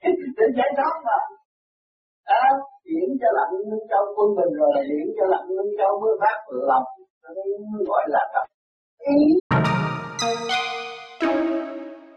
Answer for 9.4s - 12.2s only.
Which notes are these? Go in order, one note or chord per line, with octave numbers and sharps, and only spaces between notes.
C3 D#3 F#3 G#3 A3 A#4
A#5 D6 D#6 F6
A#3 D#6 B6
F#5 C6 D6 D#6
C#4 D#4 E4 E5